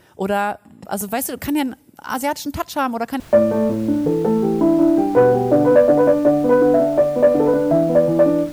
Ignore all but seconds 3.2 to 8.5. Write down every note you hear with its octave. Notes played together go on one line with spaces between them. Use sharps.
A2 D5
A3
A2
D4
E3 A4
A3 A4
E3 G4
D4 E4
D4 E4
G3 G4
B2 B4
B3 G4
D3 D5
B4
B3 D5
D3 D5
B4
D4 D5
D3 D5
B3
B4
D3
E5
D4
D3 D5
B3
D5
D3
A4
B4
D4
E3 E5
B3
D5
E3
D5
D4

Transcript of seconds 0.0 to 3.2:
Oder, also weißt du, kann ja einen asiatischen Touch haben oder kann